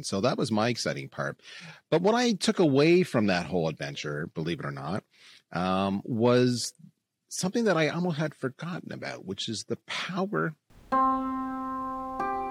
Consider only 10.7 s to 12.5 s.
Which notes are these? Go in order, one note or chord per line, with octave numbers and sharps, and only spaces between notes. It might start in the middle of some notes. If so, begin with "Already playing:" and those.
C4
G4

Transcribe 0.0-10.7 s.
So that was my exciting part. But what I took away from that whole adventure, believe it or not, um, was something that I almost had forgotten about, which is the power